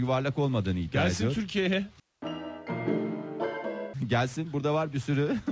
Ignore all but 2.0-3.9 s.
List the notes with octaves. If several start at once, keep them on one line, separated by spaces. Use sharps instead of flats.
E2 D#4 E5 F7
B1 A#2 A#4 C7
D3 D#3 F3 G3 A3 D#4
F4 A4 C#5 B5 G6 C7
G#3 E4 B4 C#5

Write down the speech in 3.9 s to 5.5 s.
Gelsin burada var bir sürü